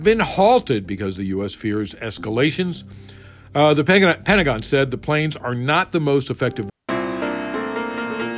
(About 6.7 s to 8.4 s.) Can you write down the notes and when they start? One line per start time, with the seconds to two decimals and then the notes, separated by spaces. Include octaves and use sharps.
6.89 C2 A#2 C4 E4
7.22 A#3 D4
7.54 A3 C4
7.76 A#3
7.98 A#3
8.10 A3
8.20 A#2 A#3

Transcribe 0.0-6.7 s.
been halted because the U.S. fears escalations. Uh, the Pentagon said the planes are not the most effective